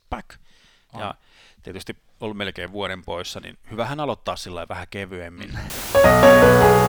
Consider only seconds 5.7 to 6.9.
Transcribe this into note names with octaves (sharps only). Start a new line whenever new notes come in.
C#5
B1 D#5
B2 C#5
B1 B4
B1 G#4